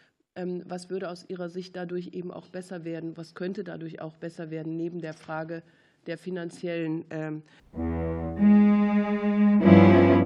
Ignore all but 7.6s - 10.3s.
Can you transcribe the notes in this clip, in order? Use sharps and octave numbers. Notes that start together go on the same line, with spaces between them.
E2
G#3
G2 F3 G3 B3 C#4 E4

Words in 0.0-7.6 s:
ähm, was würde aus Ihrer Sicht dadurch eben auch besser werden? Was könnte dadurch auch besser werden, neben der Frage der finanziellen ähm,